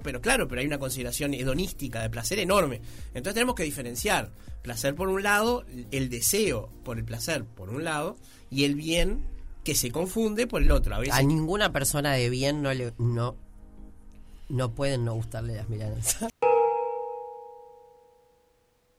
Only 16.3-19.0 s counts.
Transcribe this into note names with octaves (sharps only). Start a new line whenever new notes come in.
A#4 B4 G#5 A#5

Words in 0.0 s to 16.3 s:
Pero claro, pero hay una consideración hedonística de placer enorme. Entonces tenemos que diferenciar placer por un lado, el deseo por el placer por un lado, y el bien que se confunde por el otro. A, A ninguna persona de bien no le no no pueden no gustarle las milanesas.